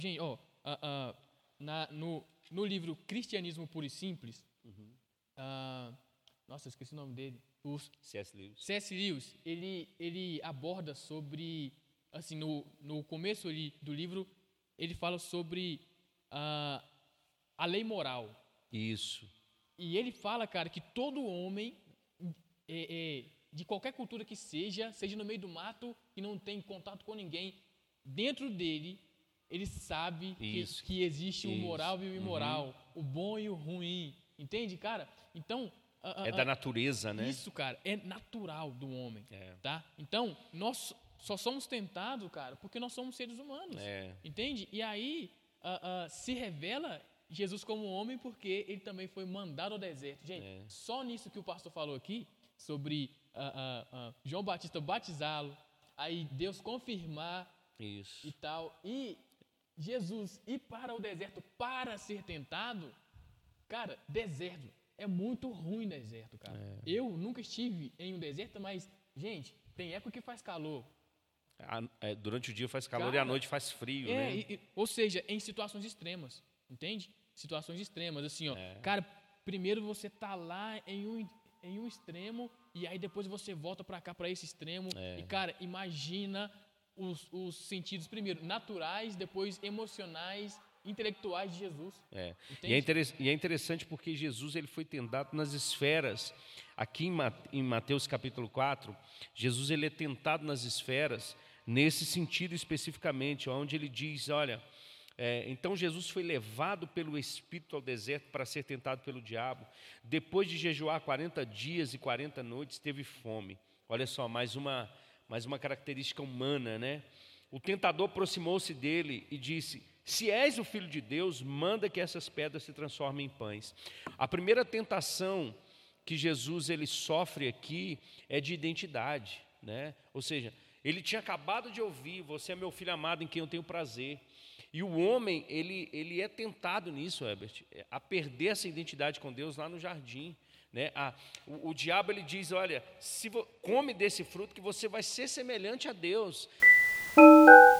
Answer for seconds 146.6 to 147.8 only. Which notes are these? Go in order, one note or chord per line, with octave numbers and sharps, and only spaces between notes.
B6
D#4 D5 A5 E6 D#7
B4 G5 G#5 F#6 G6